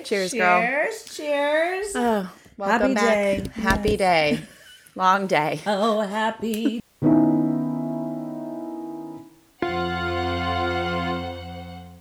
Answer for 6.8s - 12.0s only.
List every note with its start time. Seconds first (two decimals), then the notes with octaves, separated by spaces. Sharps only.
7.02 D#3 B3 C#4 D#4 E4
9.62 F2 F4 C5 F#5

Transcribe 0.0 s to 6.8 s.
Cheers, girl. Cheers, cheers. Oh, welcome Happy back. day. Happy day. Long day. Oh, happy